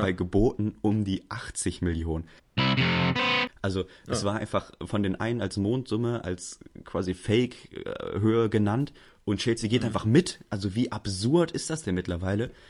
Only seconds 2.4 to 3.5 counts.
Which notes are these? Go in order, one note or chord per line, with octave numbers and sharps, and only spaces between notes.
C2 E4
F2 C3
B3 C5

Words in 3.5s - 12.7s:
Also es ja. war einfach von den einen als Mondsumme, als quasi Fake-Höhe genannt und Chelsea geht mhm. einfach mit. Also wie absurd ist das denn mittlerweile?